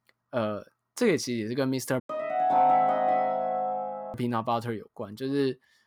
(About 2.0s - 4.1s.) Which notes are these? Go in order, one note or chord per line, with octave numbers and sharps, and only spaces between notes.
D#5
E5
F#5
G#5
D#3 G#3 C4 F#5 A5
E5 G#5
D#5 F#5
E5 G#5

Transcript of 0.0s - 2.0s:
呃，这个其实也是跟 Mr.